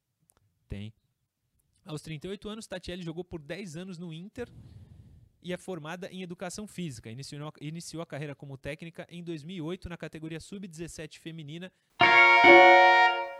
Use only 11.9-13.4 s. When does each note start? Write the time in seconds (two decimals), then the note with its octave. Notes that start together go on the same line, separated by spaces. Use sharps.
12.01 F4 A#4 C#5 F5
12.44 F4 C#5 F#5